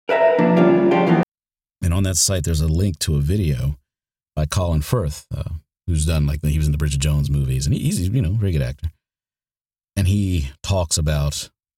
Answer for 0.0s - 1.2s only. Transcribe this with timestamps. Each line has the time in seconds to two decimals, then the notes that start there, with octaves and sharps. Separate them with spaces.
0.09 A#4 B4 E5 A#5
0.39 F3 A#3 D4
0.56 D2 G3 C#4 F4 D5
0.91 F3 F#3 G#3 D4 F4 G4
1.07 E2 E3 F3 A#3 B3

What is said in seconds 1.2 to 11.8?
and on that site there's a link to a video by Colin Firth, uh, who's done like he was in the Bridget Jones movies, and he's you know a very good actor, and he talks about